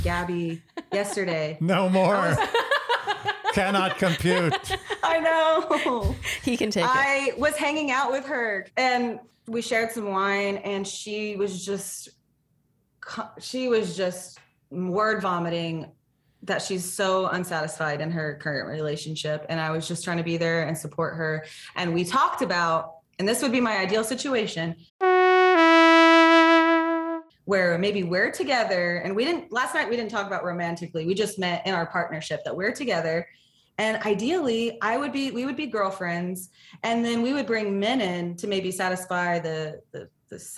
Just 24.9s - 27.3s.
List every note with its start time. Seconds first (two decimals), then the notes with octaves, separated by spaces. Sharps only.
25.02 F#4
25.55 E4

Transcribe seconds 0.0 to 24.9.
Gabby yesterday, No more. Cannot compute. I know. He can take it. I was hanging out with her and we shared some wine and she was just she was just word vomiting that she's so unsatisfied in her current relationship and I was just trying to be there and support her and we talked about and this would be my ideal situation